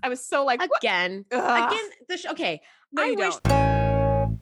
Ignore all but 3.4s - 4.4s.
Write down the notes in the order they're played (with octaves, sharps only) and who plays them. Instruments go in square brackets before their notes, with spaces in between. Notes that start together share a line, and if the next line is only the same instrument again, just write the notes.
[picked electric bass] A1 [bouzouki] D#3 C#4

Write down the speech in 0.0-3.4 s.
I was so like, what? again. Ugh. Again, the sh- okay. No, I wish don't.